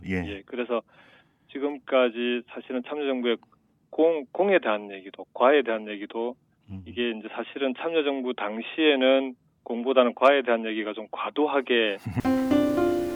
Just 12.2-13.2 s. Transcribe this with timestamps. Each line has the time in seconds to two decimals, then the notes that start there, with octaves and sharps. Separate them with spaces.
12.25 C4
12.51 D4
12.77 F4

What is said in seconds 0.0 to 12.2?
예, 예, 그래서 지금까지 사실은 참여정부의 공, 공에 대한 얘기도, 과에 대한 얘기도 음. 이게 이제 사실은 참여정부 당시에는 공보다는 과에 대한 얘기가 좀 과도하게